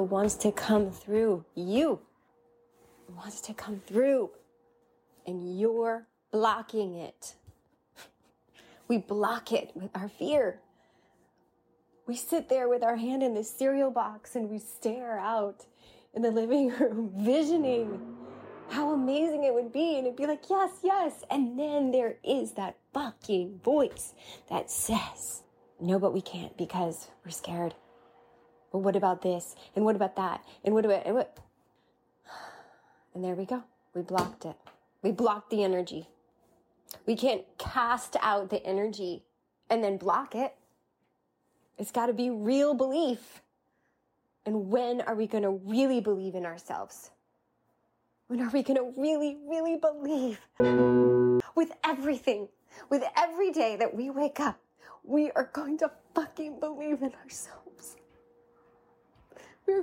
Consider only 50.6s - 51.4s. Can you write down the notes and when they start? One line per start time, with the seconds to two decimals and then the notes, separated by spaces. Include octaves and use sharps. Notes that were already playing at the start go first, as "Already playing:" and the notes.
Already playing: B2 B4
50.77 B2
51.03 B2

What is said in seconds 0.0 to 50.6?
wants to come through you. It wants to come through, and you're blocking it. we block it with our fear. We sit there with our hand in the cereal box and we stare out in the living room, visioning how amazing it would be. And it'd be like, yes, yes. And then there is that fucking voice that says, no, but we can't because we're scared. But what about this? And what about that? And what about, and what? And there we go. We blocked it. We blocked the energy. We can't cast out the energy and then block it. It's got to be real belief. And when are we going to really believe in ourselves? When are we going to really, really believe